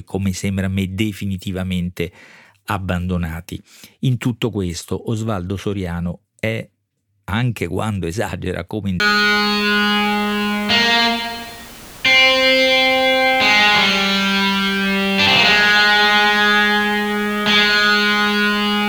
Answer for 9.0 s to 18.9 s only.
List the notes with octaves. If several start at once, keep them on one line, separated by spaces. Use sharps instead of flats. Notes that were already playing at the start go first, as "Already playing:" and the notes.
Already playing: G#3
A#3
C4
G#3
G3
D4
C4
A#3
G#3
G#3